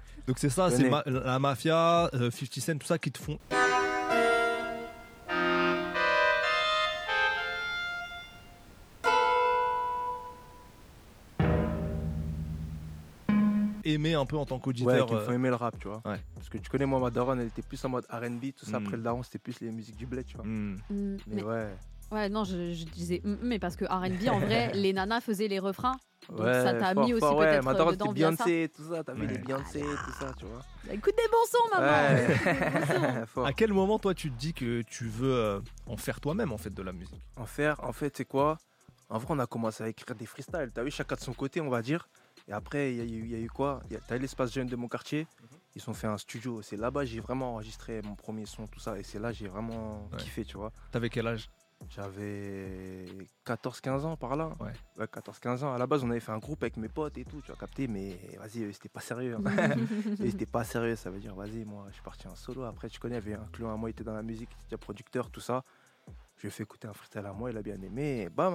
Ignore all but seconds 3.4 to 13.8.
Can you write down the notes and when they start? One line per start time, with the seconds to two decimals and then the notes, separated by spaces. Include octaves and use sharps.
3.51 B3 D#4 G4
4.09 A#3 E4 E5 F5
5.28 F3 C4 D#4 F4
5.94 B4 C5 D5 D#5
6.42 D#5 F5 C6 E6 A6
7.07 G#4 A4 C5 G5
7.37 F5
9.04 A4 B4 F5
11.40 A1 D#2 D#3
13.29 G#3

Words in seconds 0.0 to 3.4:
Donc c'est ça, c'est ma- la mafia, euh, 50 Cent, tout ça qui te font